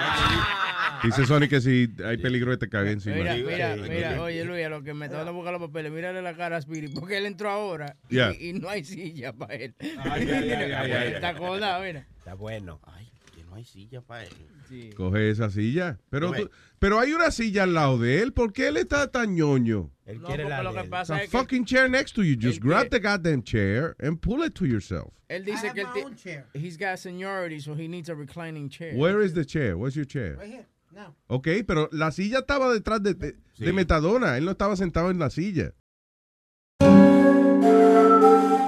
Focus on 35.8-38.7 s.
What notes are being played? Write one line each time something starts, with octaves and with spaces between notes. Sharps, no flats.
G3 B3 C#4 C#5
A4 F5
G5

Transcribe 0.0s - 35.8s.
Dice Sony que si hay peligro de te cague encima. Mira, mira, mira, oye Luis, a lo que me está dando a buscar los papeles, mírale la cara a Spirit, porque él entró ahora y, no hay silla para él. Ay, ay, ay, ay, ay, ay. Está acordado, mira. Está bueno. Ay, no hay silla para él. Sí. Coge esa silla. Pero, Tú pero hay una silla al lado de él. ¿Por qué él está tan ñoño? Él No, quiere la lo que pasa There's es a que fucking chair next to you. Just grab the goddamn chair and pull it to yourself. él dice I que él have my ti- own chair. he's got seniority, so he needs a reclining chair. Where is the chair? Where's your chair? Right here. Now. Ok, pero la silla estaba detrás de, de, Sí. de Metadona. Él no estaba sentado en la silla.